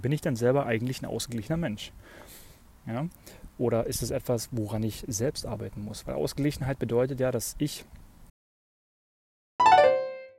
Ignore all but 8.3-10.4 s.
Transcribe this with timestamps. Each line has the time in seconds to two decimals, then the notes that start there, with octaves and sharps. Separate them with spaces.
9.60 B5
9.66 A5
9.72 F#5
9.78 D5
9.84 C5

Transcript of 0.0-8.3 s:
Bin ich dann selber eigentlich ein ausgeglichener Mensch? Ja? Oder ist es etwas, woran ich selbst arbeiten muss? Weil Ausgeglichenheit bedeutet ja, dass ich